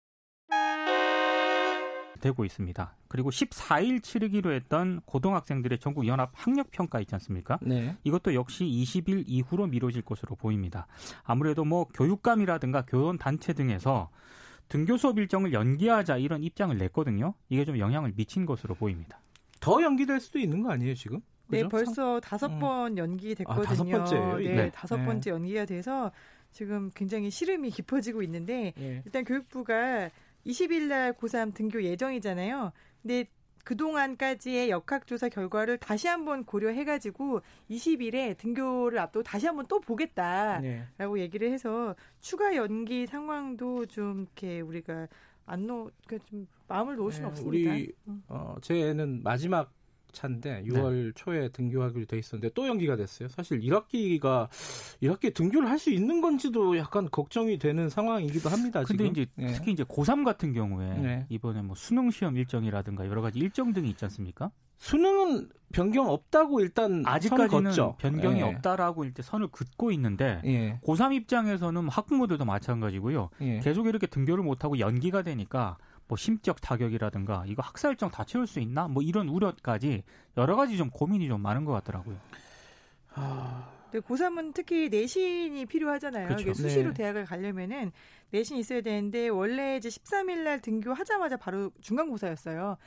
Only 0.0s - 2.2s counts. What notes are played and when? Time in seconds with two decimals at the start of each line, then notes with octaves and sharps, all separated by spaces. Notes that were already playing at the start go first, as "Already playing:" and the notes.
0.51 D#4 G#5
0.87 F#4 C5 D5